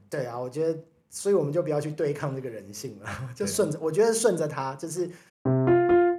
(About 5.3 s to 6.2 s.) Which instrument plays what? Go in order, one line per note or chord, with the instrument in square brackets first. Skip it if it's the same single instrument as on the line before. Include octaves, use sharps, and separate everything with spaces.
[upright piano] C3
F4
F4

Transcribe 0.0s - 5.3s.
对啊，我觉得，所以我们就不要去对抗这个人性了， 就对顺着，我觉得顺着他，就是